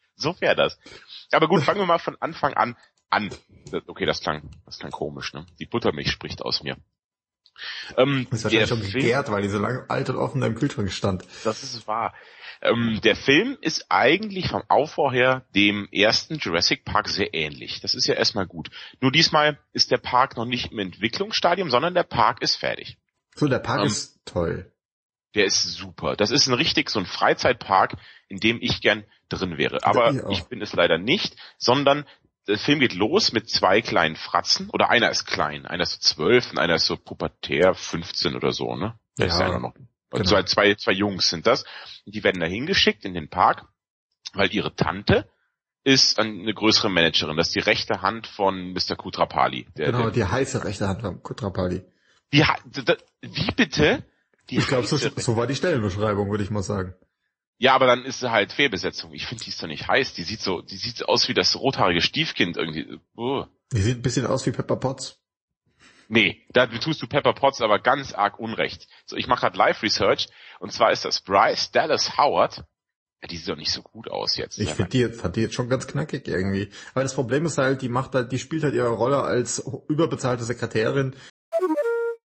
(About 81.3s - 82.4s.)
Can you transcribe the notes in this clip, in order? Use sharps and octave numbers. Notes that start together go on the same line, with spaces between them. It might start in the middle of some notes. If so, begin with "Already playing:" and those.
E5
F#4
D#4
D5
A#4